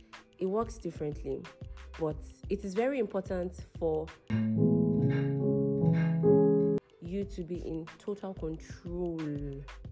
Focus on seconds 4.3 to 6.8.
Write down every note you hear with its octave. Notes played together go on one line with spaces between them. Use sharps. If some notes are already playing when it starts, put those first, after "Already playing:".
Already playing: A2
E3 G#3 B3 E4
C#3
G#3 C#4
E3
G#3 C#4 G#4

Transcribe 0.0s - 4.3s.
It works differently, but it is very important for